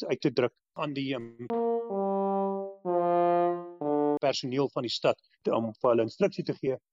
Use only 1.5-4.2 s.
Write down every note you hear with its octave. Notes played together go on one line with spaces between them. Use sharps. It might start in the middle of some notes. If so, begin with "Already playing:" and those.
Already playing: A#3
G3
F3
D3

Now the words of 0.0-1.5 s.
uit te druk aan die um,